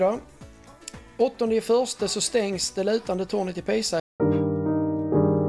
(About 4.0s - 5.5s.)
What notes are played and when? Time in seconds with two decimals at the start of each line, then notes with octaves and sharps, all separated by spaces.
4.20 G2 D#3 G3 A#4
4.66 D#4
5.12 G2 D#3 G3 G#4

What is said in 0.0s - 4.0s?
då. Åttonde i första så stängs det lutande tornet i Pisa